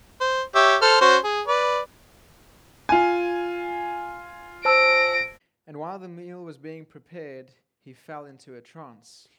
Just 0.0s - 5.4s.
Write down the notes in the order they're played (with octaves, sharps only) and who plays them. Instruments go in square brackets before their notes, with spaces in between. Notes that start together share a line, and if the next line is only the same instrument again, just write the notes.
[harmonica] C5
G4 C#5 E5
A4 C5 F6
C#4 F#4 C5
G#4
B4 D5
[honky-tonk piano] F4 G#5
[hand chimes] C5 A5 E6 [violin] A#6 D7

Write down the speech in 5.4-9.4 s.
And while the meal was being prepared, he fell into a trance.